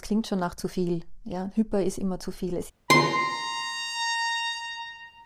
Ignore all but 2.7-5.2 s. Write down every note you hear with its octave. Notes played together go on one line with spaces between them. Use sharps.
A#5 C6